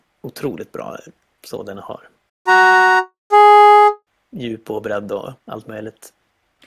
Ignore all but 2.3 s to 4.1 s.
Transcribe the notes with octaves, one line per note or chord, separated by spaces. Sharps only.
F#4 A#5
G#4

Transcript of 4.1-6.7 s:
djup och bredd och allt möjligt.